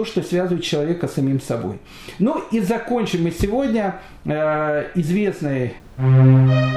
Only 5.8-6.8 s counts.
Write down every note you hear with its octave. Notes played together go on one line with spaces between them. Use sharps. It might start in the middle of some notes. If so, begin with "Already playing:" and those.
C3
D#5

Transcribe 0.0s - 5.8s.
что связывает человека с самим собой. Ну и закончим мы сегодня э, известной